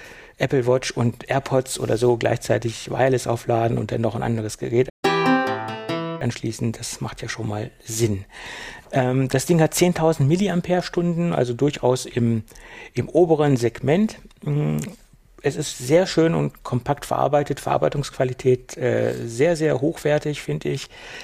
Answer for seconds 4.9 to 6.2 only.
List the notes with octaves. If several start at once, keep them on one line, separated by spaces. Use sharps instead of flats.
E3 G4
C4
A2
A3
E3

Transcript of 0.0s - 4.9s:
Apple Watch und AirPods oder so gleichzeitig wireless aufladen und dann noch ein anderes Gerät